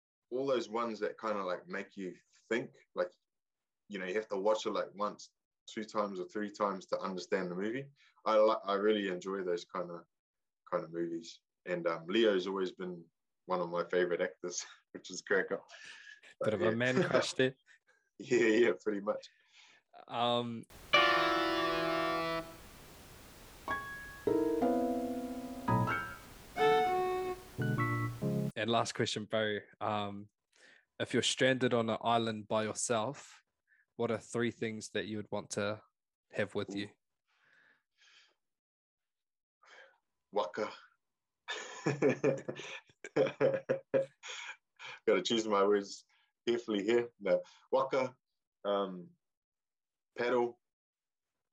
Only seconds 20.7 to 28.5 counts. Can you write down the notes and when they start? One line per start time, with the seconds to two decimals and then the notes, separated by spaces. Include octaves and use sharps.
20.94 E3 F4 F#4 D5
23.68 C#6 G#6
24.27 D#4 E4 A4 A#4
24.61 B3 C4 E4 B4 C#5 F5
25.68 B1 A2 A#5 B5 D#6 G#6
25.87 E6 F6 G6 C#7
26.57 A4 F#5
26.88 F#4
27.58 B2 D3 G#3 F#6
27.77 A#2 D4 C#6 E6 B6
28.22 C#3 F3 G#3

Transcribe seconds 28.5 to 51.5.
and last question, bro. Um, if you're stranded on an island by yourself, what are three things that you would want to have with Ooh. you? Waka. Got to choose my words carefully here. No, waka, um, paddle,